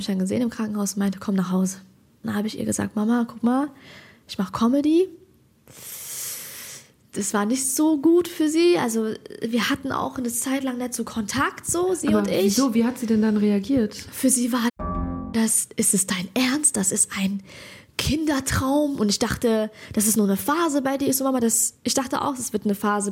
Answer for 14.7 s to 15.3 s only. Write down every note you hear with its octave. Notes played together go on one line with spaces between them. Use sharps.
F2 G3
F1 F3